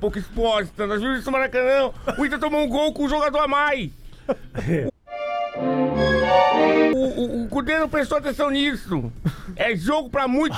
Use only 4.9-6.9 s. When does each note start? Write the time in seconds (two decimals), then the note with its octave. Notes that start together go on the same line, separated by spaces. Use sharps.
5.09 D5 F5
5.57 D3 F3 C4
5.93 D2 G4 C5 C#6 G#6
6.24 C#5 D5 F#5 A5 A#5
6.54 D#3 A#3 D#4 G4